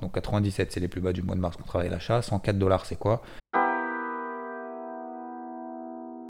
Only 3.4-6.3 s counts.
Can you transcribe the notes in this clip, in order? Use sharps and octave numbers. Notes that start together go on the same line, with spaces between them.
B3 E4 G4 A#4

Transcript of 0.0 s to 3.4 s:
Donc 97 c'est les plus bas du mois de mars qu'on travaille l'achat. 104 dollars c'est quoi?